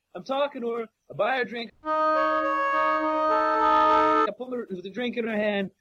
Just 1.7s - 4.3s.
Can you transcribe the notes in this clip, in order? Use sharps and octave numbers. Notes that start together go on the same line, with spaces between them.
D#4
C#5
C#5
D#4
D#4
A4
D#4
A4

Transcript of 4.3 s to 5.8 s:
I put her, the drink in her hand.